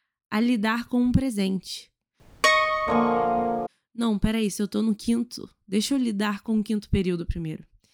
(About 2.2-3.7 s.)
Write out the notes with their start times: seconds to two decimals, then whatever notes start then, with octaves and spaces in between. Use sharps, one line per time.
2.44 D#5 C#6
2.88 D3 F3 A#3 G#5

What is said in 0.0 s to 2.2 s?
a lidar com o um presente.